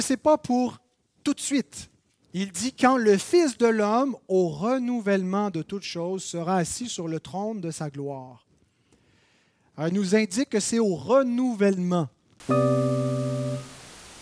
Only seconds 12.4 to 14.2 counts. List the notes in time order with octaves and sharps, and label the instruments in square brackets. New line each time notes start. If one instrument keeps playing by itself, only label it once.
[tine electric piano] C3 B3 D5 D#6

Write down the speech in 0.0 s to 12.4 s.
ce n'est pas pour tout de suite il dit quand le Fils de l'homme, au renouvellement de toutes choses, sera assis sur le trône de sa gloire. il nous indique que c'est au renouvellement